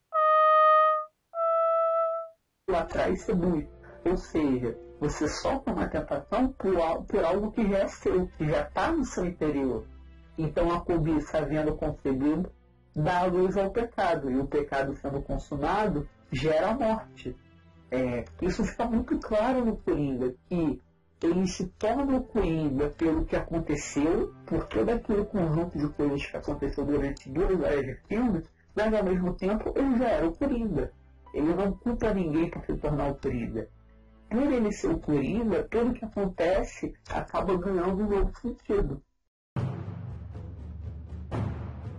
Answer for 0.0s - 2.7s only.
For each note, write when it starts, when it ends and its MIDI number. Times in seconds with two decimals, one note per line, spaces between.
0.15 1.03 75
1.36 2.30 76